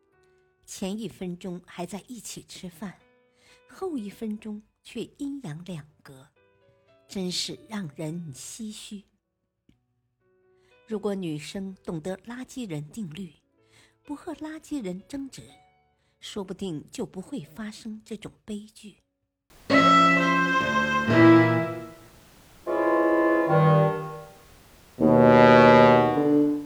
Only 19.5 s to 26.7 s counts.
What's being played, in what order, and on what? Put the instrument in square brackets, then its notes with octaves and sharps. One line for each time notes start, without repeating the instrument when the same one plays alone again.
[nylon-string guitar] F3 C#4 [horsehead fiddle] E5
[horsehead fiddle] C5
[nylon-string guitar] D2
[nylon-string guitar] A#2 E3 [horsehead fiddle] A#3 E4
[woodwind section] G#2 E3 G#3 C#4 E4 F4
G2 D#3
[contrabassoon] D#2 [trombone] B2
[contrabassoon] D3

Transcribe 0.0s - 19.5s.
前一分钟还在一起吃饭，后一分钟却阴阳两隔，真是让人唏嘘。如果女生懂得垃圾人定律，不和垃圾人争执，说不定就不会发生这种悲剧。